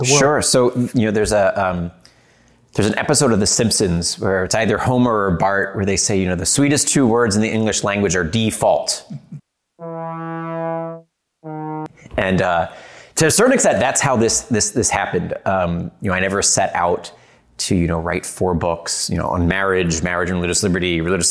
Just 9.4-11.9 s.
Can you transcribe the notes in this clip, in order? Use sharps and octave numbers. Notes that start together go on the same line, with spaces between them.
E3
D#3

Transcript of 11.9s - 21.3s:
and uh, to a certain extent, that's how this this this happened. Um, you know, I never set out to you know write four books you know on marriage marriage and religious liberty religious